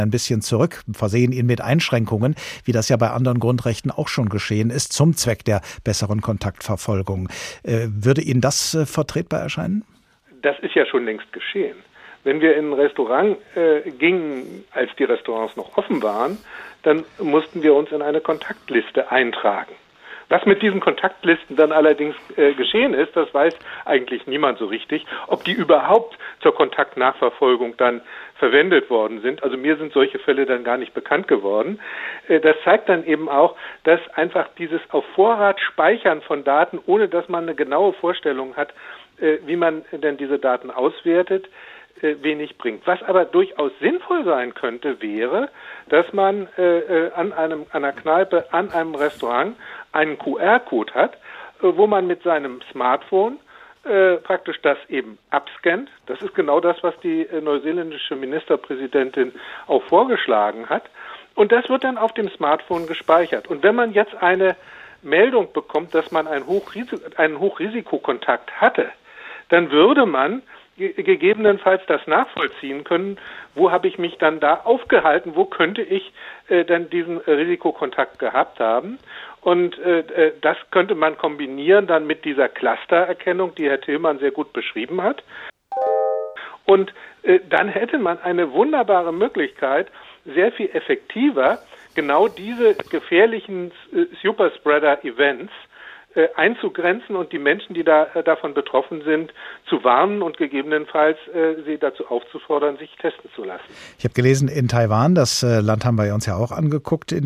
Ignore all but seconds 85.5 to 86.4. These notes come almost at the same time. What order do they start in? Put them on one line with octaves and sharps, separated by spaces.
G5 C5 D#5 A4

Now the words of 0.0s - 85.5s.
ein bisschen zurück, versehen ihn mit Einschränkungen, wie das ja bei anderen Grundrechten auch schon geschehen ist, zum Zweck der besseren Kontaktverfolgung. Äh, würde Ihnen das äh, vertretbar erscheinen? Das ist ja schon längst geschehen. Wenn wir in ein Restaurant äh, gingen, als die Restaurants noch offen waren, dann mussten wir uns in eine Kontaktliste eintragen. Was mit diesen Kontaktlisten dann allerdings äh, geschehen ist, das weiß eigentlich niemand so richtig, ob die überhaupt zur Kontaktnachverfolgung dann verwendet worden sind. Also mir sind solche Fälle dann gar nicht bekannt geworden. Äh, das zeigt dann eben auch, dass einfach dieses auf Vorrat Speichern von Daten, ohne dass man eine genaue Vorstellung hat, äh, wie man denn diese Daten auswertet, wenig bringt. Was aber durchaus sinnvoll sein könnte, wäre, dass man äh, äh an einem einer Kneipe, an einem Restaurant einen QR-Code hat, äh, wo man mit seinem Smartphone äh, praktisch das eben abscannt. Das ist genau das, was die äh, neuseeländische Ministerpräsidentin auch vorgeschlagen hat. Und das wird dann auf dem Smartphone gespeichert. Und wenn man jetzt eine Meldung bekommt, dass man einen, Hochrisik einen Hochrisikokontakt hatte, dann würde man gegebenenfalls das nachvollziehen können, wo habe ich mich dann da aufgehalten, wo könnte ich äh, dann diesen Risikokontakt gehabt haben. Und äh, äh, das könnte man kombinieren dann mit dieser Clustererkennung, die Herr Tillmann sehr gut beschrieben hat.